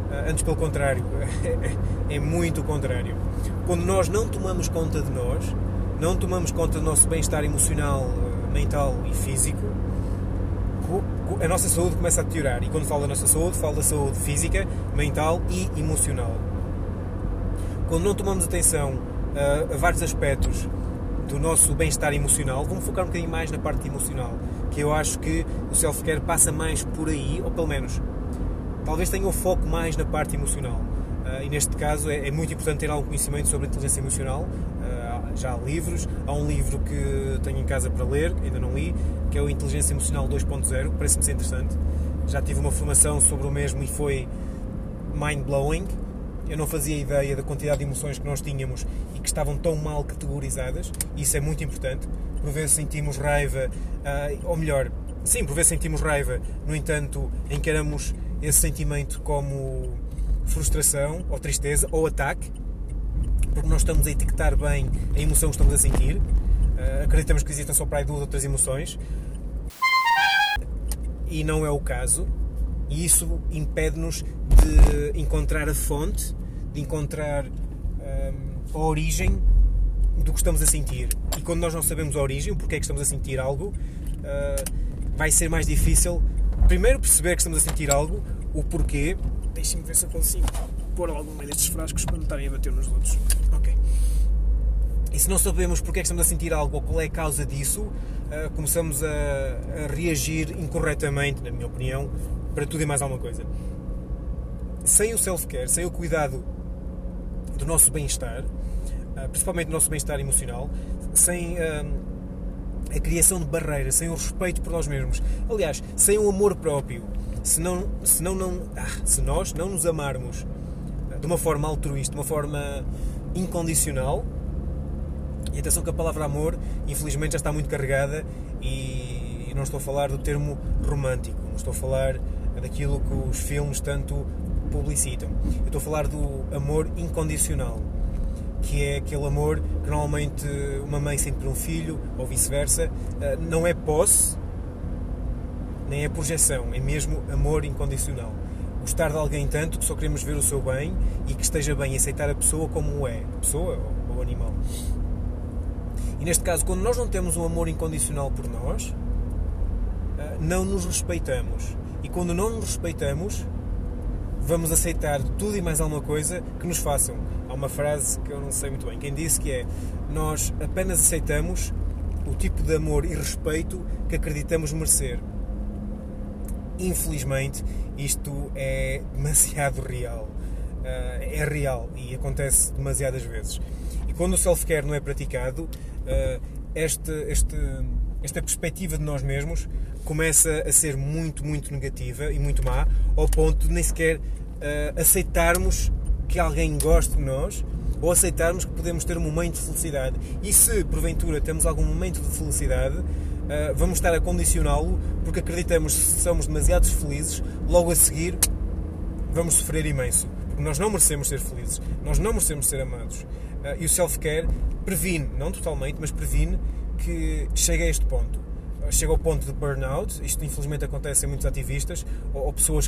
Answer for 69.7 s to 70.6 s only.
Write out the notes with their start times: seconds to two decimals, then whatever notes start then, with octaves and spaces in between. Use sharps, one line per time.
69.82 C6
70.04 A#5
70.16 G5
70.21 G#5
70.27 G5
70.38 G#5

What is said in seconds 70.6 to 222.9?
e não é o caso. E isso impede-nos de encontrar a fonte, de encontrar hum, a origem do que estamos a sentir. E quando nós não sabemos a origem, o porquê é que estamos a sentir algo, uh, vai ser mais difícil primeiro perceber que estamos a sentir algo, o porquê. Deixem-me ver se eu consigo pôr meio destes frascos para não estarem a bater nos outros. Ok. E se não sabemos porque é que estamos a sentir algo ou qual é a causa disso, uh, começamos a, a, reagir incorretamente, na minha opinião, para tudo e mais alguma coisa. Sem o self-care, sem o cuidado do nosso bem-estar, uh, principalmente do nosso bem-estar emocional, sem uh, a criação de barreiras, sem o respeito por nós mesmos, aliás, sem o amor próprio, se, não, se, não, não, ah, se nós não nos amarmos de uma forma altruísta, de uma forma incondicional, e atenção que a palavra amor, infelizmente, já está muito carregada e não estou a falar do termo romântico, não estou a falar daquilo que os filmes tanto publicitam. Eu estou a falar do amor incondicional, que é aquele amor que normalmente uma mãe sente por um filho, ou vice-versa. Ah, não é posse, nem é projeção, é mesmo amor incondicional. Gostar de alguém tanto que só queremos ver o seu bem e que esteja bem e aceitar a pessoa como é, pessoa ou animal. E neste caso, quando nós não temos um amor incondicional por nós, ah, não nos respeitamos. E quando não nos respeitamos, vamos aceitar tudo e mais alguma coisa que nos façam. Há uma frase que eu não sei muito bem. Quem disse que é: Nós apenas aceitamos o tipo de amor e respeito que acreditamos merecer. Infelizmente, isto é demasiado real. Ah, é real e acontece demasiadas vezes. E quando o self-care não é praticado, este, este, esta perspectiva de nós mesmos começa a ser muito, muito negativa e muito má, ao ponto de nem sequer uh, aceitarmos que alguém goste de nós ou aceitarmos que podemos ter um momento de felicidade. E se porventura temos algum momento de felicidade, uh, vamos estar a condicioná-lo porque acreditamos que se somos demasiado felizes, logo a seguir vamos sofrer imenso. Porque nós não merecemos ser felizes, nós não merecemos ser amados. Uh, e o self-care previne, não totalmente, mas previne que chegue a este ponto. Uh, chega ao ponto de burnout, isto infelizmente acontece em muitos ativistas, ou, ou pessoas